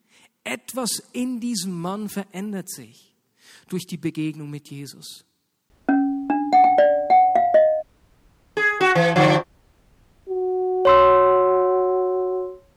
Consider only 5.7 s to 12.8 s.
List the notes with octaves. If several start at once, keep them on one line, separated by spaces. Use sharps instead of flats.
C#4
D4
F#5
G5
D5
F#5
F5
D#5
G#4
F#4
E3
G2 D3 F3
F#4
C#5 C6 E6